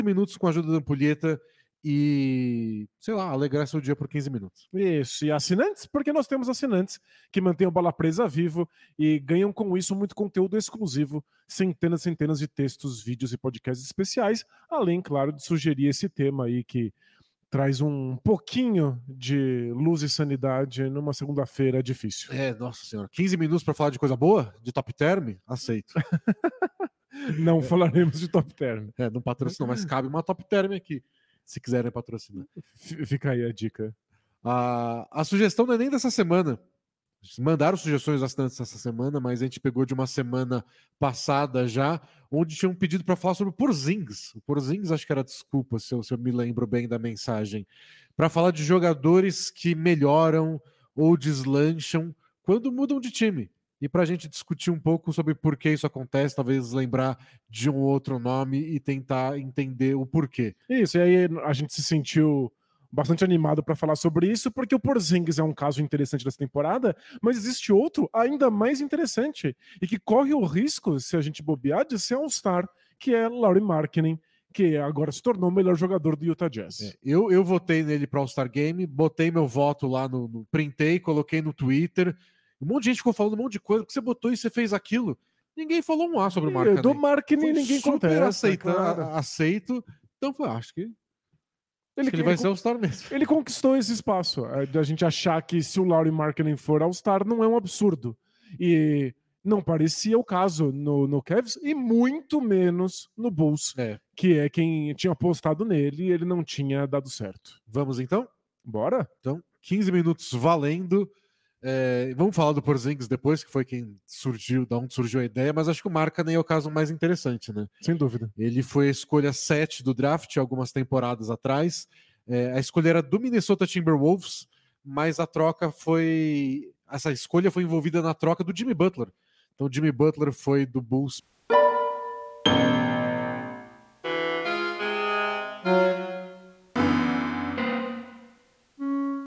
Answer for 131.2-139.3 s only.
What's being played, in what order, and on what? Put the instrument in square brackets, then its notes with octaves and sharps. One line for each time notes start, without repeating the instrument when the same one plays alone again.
[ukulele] A#4 D5 B5
[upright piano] A1 B2 G7
[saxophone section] D3 E3 F#4
G#3 F4
C3 G#3
[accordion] F#3 [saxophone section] F4
[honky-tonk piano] F#2 D3 E3 [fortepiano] B3
[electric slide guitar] A#3 B4 C5
[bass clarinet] C#4